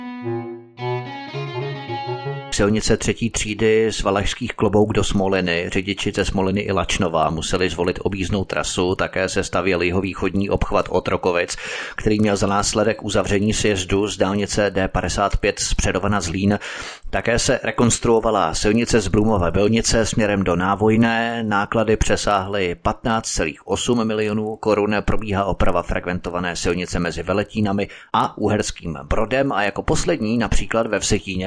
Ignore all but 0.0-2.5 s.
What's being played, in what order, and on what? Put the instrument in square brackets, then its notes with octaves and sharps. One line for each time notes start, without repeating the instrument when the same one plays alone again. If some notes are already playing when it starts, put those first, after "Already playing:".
Already playing: [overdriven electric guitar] B3
[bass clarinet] A#2
[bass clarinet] B2 [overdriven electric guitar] B3
[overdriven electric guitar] C#4
D#4
[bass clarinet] C#3 [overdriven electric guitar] F4
[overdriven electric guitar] F4
[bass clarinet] B2
[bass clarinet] C#3 [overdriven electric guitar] D#4
[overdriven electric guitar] C#4
[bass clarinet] A#2 [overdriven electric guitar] C#4
[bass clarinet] B2
C#3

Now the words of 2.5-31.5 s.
silnice třetí třídy z Valašských klobouk do Smoliny. Řidiči ze Smoliny i Lačnova museli zvolit objíznou trasu, také se stavěl jeho východní obchvat Otrokovic, který měl za následek uzavření sjezdu z dálnice D55 z Předova na Zlín. Také se rekonstruovala silnice z Blumové Bylnice směrem do Návojné, náklady přesáhly 15,8 milionů korun, probíhá oprava frekventované silnice mezi Veletínami a Uherským Brodem Brodem a jako poslední například ve Vsetíně